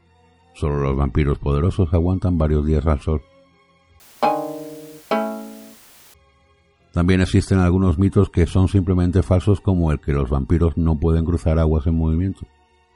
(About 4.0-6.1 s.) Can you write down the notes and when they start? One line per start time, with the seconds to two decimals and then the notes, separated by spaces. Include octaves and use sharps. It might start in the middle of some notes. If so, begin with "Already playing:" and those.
4.23 D3 D#3 G#5
5.11 A3 C#4 E4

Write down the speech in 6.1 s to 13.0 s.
También existen algunos mitos que son simplemente falsos como el que los vampiros no pueden cruzar aguas en movimiento.